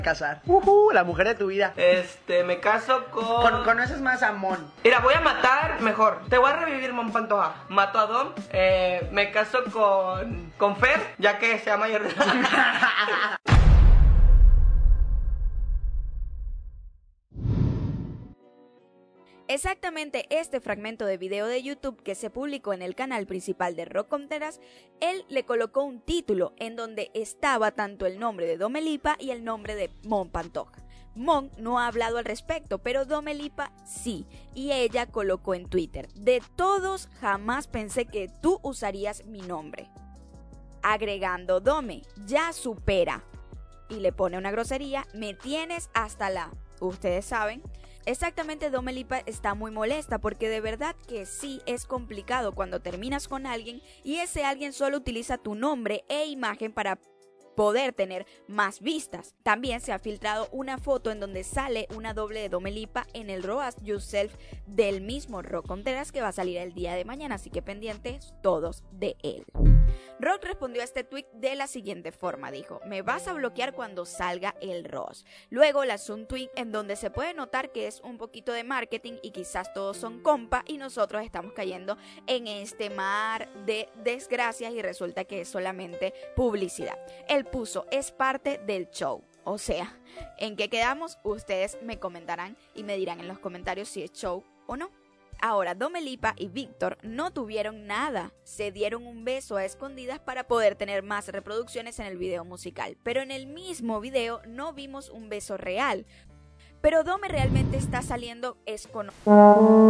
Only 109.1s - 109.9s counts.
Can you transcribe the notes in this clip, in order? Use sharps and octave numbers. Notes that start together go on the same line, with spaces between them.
G#3
A3